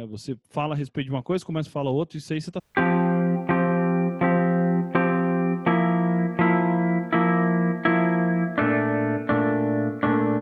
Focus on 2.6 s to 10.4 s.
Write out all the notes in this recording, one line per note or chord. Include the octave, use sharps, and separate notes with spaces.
F3 C4 G4
F3 C4 G4
F3 C4 G4
F3 C4 G4
F3 A#3 E4
F3 A#3 E4
F3 A#3 E4
F3 A#3 E4
A#2 A3 D4
A#2 A3 D4
A#2 A3 D4